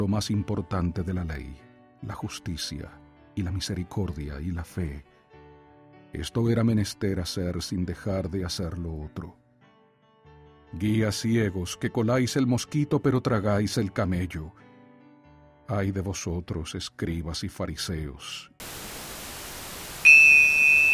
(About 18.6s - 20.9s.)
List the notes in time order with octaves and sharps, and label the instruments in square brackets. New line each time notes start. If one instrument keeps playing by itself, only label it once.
[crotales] D#7 E7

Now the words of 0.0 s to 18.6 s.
lo más importante de la ley, la justicia y la misericordia y la fe esto era menester hacer sin dejar de hacer lo otro. Guías ciegos que coláis el mosquito pero tragáis el camello. Ay de vosotros, escribas y fariseos,